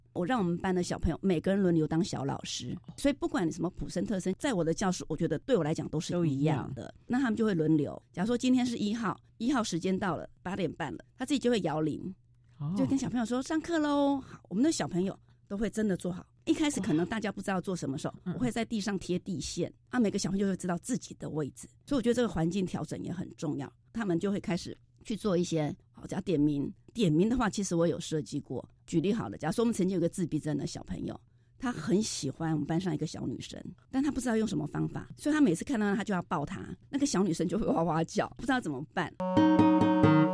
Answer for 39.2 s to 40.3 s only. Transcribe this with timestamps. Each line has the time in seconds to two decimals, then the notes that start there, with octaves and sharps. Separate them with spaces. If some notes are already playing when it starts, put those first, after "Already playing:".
Already playing: F#3
39.37 D#4
39.59 D#4
39.81 D#4
40.03 D#3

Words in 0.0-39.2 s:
我让我们班的小朋友每个人轮流当小老师，所以不管你什么普生特生，在我的教室，我觉得对我来讲都是一样的。那他们就会轮流。假如说今天是一号，一号时间到了，八点半了，他自己就会摇铃，哦就跟小朋友说上课喽。好，我们的小朋友都会真的做好。一开始可能大家不知道做什么时候，我会在地上贴地线，啊，每个小朋友就会知道自己的位置。所以我觉得这个环境调整也很重要，他们就会开始去做一些好，假如点名，点名的话，其实我有设计过。举例好了，假如说我们曾经有个自闭症的小朋友，他很喜欢我们班上一个小女生，但他不知道用什么方法，所以他每次看到她他就要抱她，那个小女生就会哇哇叫，不知道怎么办。